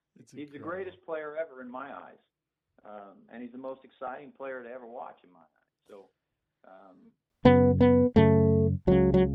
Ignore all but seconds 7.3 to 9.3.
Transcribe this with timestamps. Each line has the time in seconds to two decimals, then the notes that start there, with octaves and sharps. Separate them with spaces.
7.45 F#2 C#3 B3
7.81 B3
8.16 F#2 C#3 A3
8.87 C#2 C#3 F#3
9.14 F#3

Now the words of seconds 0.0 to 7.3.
It's he's the greatest player ever in my eyes, um, and he's the most exciting player to ever watch in my eyes. So, um,